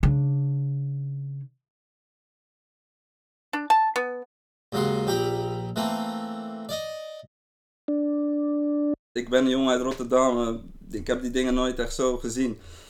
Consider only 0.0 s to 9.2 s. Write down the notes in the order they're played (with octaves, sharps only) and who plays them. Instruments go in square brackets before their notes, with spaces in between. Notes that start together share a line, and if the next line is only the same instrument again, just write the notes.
[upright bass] C#3 D4
[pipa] D4
A5
B3
[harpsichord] D#2 G#2 C#3 F#3 C6
A#1 G4 G5 A#5 B5
E3 A3 A#3 C4
D5 D#5
[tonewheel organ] D4